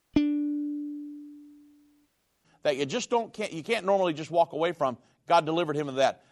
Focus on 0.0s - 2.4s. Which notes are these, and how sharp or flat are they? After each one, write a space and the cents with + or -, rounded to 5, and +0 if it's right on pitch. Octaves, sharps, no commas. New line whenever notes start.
D4 +0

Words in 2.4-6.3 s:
that you just don't can't you can't normally just walk away from. God delivered him of that.